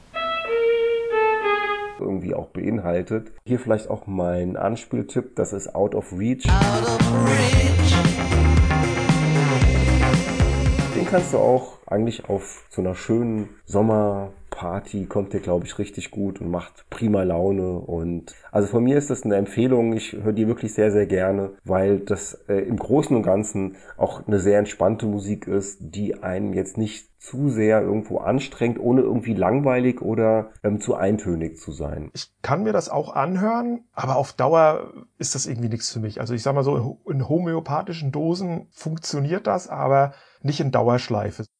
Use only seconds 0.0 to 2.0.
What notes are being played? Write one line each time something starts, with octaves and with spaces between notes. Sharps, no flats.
E5
A#4
A4
G#4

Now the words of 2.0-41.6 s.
irgendwie auch beinhaltet. Hier vielleicht auch mein Anspieltipp, das ist Out of Reach. Out of Reach. Den kannst du auch eigentlich auf so einer schönen Sommer Party kommt dir, glaube ich, richtig gut und macht prima Laune. Und also von mir ist das eine Empfehlung. Ich höre die wirklich sehr, sehr gerne, weil das äh, im Großen und Ganzen auch eine sehr entspannte Musik ist, die einen jetzt nicht zu sehr irgendwo anstrengt, ohne irgendwie langweilig oder ähm, zu eintönig zu sein. Ich kann mir das auch anhören, aber auf Dauer ist das irgendwie nichts für mich. Also ich sag mal so, in homöopathischen Dosen funktioniert das, aber nicht in Dauerschleife.